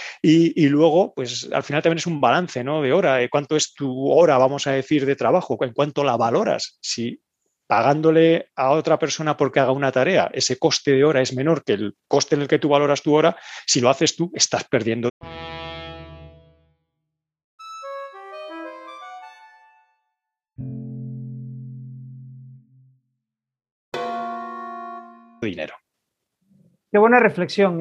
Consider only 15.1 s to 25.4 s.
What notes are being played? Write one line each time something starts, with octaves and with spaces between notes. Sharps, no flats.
D#2 B2 D3 E3
E6
C#5
G4
D#5
E4
C5
D6
F#5
A5
C3 A3
A#3 F4 F#4 B4